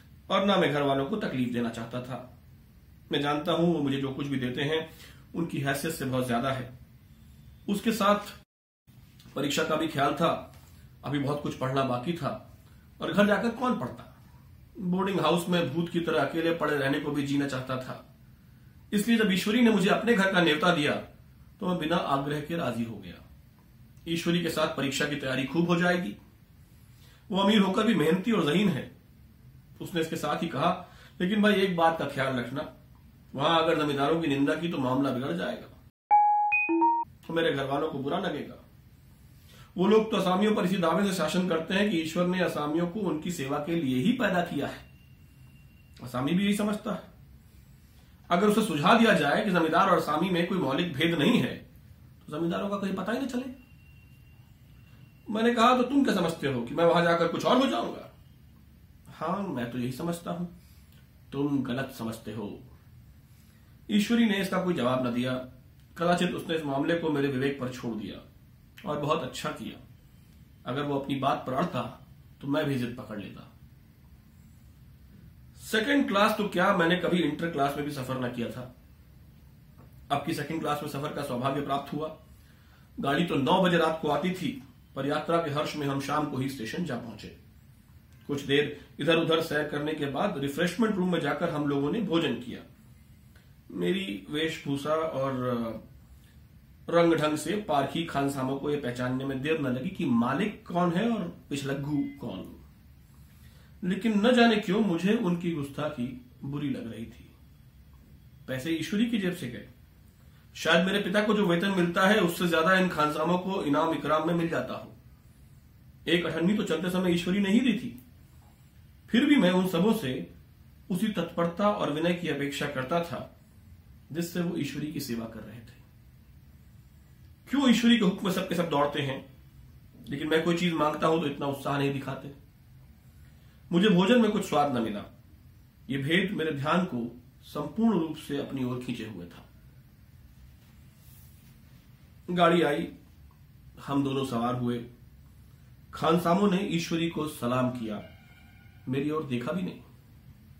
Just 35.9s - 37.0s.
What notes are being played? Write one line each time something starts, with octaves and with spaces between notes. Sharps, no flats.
G#5
D#7
E4
A#5